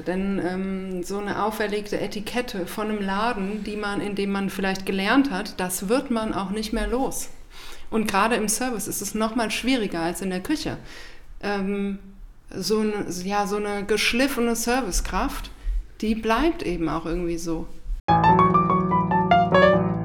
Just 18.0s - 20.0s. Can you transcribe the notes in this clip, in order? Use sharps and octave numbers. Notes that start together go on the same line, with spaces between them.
A1 G#5
A5
F#3
C#6
A1 D6
F#3 C#6
A1 B5
F#3 A5
A1 F5
F#3 C#5
D5
A1